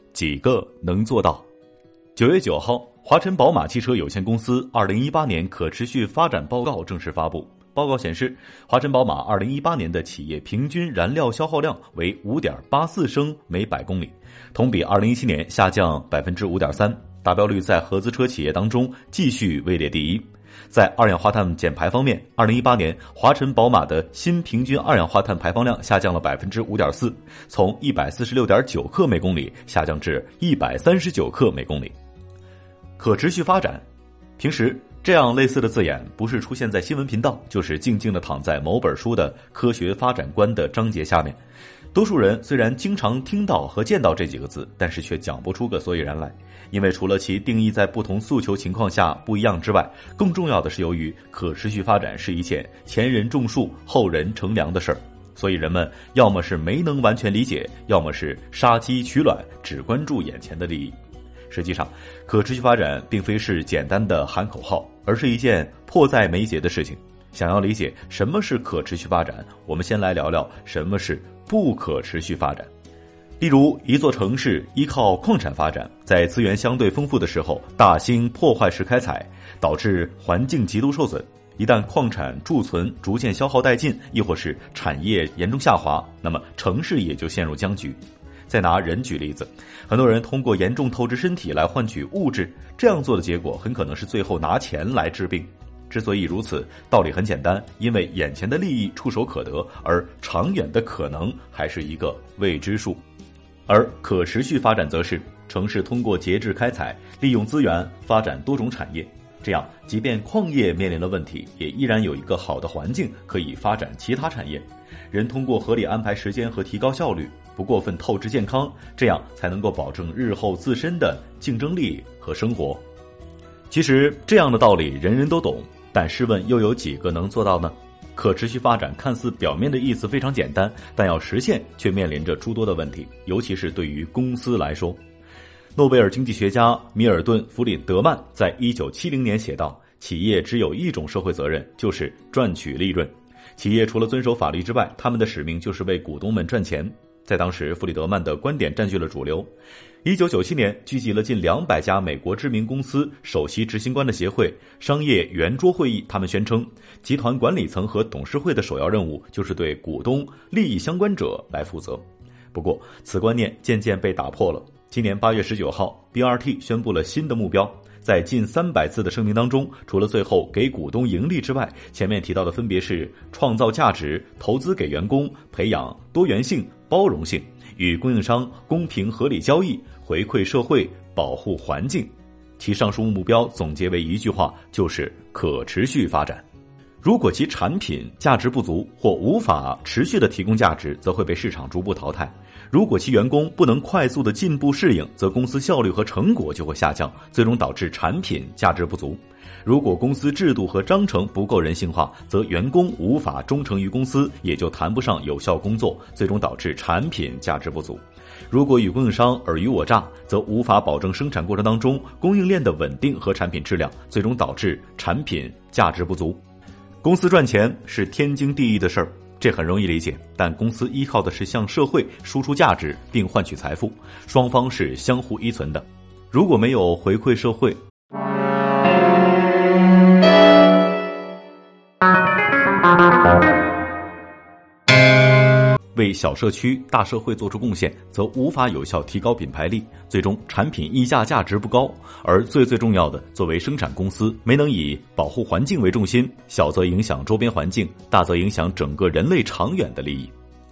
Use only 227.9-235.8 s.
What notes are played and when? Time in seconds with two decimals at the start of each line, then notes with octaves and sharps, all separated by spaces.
228.12 C#3 G3 A3
228.85 F#3 F4 C5 F5
230.22 D4 G#4 B4 D5 E5
232.02 F#3
232.15 D#5
232.27 D5
232.38 G#4
232.52 C#4
232.67 G3
232.83 F3
232.99 F3
233.11 B3
233.25 F2
233.42 D#4
234.88 C3 G#3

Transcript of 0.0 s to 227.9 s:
几个能做到？九月九号，华晨宝马汽车有限公司二零一八年可持续发展报告正式发布。报告显示，华晨宝马二零一八年的企业平均燃料消耗量为五点八四升每百公里，同比二零一七年下降百分之五点三，达标率在合资车企业当中继续位列第一。在二氧化碳减排方面，二零一八年华晨宝马的新平均二氧化碳排放量下降了百分之五点四，从一百四十六点九克每公里下降至一百三十九克每公里。可持续发展，平时。这样类似的字眼，不是出现在新闻频道，就是静静的躺在某本书的科学发展观的章节下面。多数人虽然经常听到和见到这几个字，但是却讲不出个所以然来，因为除了其定义在不同诉求情况下不一样之外，更重要的是由于可持续发展是一件前人种树后人乘凉的事儿，所以人们要么是没能完全理解，要么是杀鸡取卵，只关注眼前的利益。实际上，可持续发展并非是简单的喊口号，而是一件迫在眉睫的事情。想要理解什么是可持续发展，我们先来聊聊什么是不可持续发展。例如，一座城市依靠矿产发展，在资源相对丰富的时候，大兴破坏式开采，导致环境极度受损。一旦矿产贮存逐渐消耗殆尽，亦或是产业严重下滑，那么城市也就陷入僵局。再拿人举例子，很多人通过严重透支身体来换取物质，这样做的结果很可能是最后拿钱来治病。之所以如此，道理很简单，因为眼前的利益触手可得，而长远的可能还是一个未知数。而可持续发展则是城市通过节制开采，利用资源发展多种产业，这样即便矿业面临了问题，也依然有一个好的环境可以发展其他产业。人通过合理安排时间和提高效率。不过分透支健康，这样才能够保证日后自身的竞争力和生活。其实这样的道理人人都懂，但试问又有几个能做到呢？可持续发展看似表面的意思非常简单，但要实现却面临着诸多的问题，尤其是对于公司来说。诺贝尔经济学家米尔顿·弗里德曼在一九七零年写道：“企业只有一种社会责任，就是赚取利润。企业除了遵守法律之外，他们的使命就是为股东们赚钱。”在当时，弗里德曼的观点占据了主流。一九九七年，聚集了近两百家美国知名公司首席执行官的协会商业圆桌会议，他们宣称，集团管理层和董事会的首要任务就是对股东利益相关者来负责。不过，此观念渐渐被打破了。今年八月十九号，BRT 宣布了新的目标。在近三百字的声明当中，除了最后给股东盈利之外，前面提到的分别是创造价值、投资给员工、培养多元性、包容性、与供应商公平合理交易、回馈社会、保护环境。其上述目标总结为一句话，就是可持续发展。如果其产品价值不足或无法持续的提供价值，则会被市场逐步淘汰。如果其员工不能快速的进步适应，则公司效率和成果就会下降，最终导致产品价值不足。如果公司制度和章程不够人性化，则员工无法忠诚于公司，也就谈不上有效工作，最终导致产品价值不足。如果与供应商尔虞我诈，则无法保证生产过程当中供应链的稳定和产品质量，最终导致产品价值不足。公司赚钱是天经地义的事儿。这很容易理解，但公司依靠的是向社会输出价值并换取财富，双方是相互依存的。如果没有回馈社会，